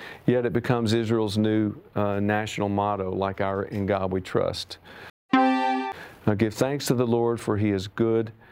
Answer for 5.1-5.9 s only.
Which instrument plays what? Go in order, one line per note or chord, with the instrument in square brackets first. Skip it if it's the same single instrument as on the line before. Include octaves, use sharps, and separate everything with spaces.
[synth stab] C4 [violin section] G4 G5 A5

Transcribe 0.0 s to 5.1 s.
Yet it becomes Israel's new uh, national motto, like our In God We Trust.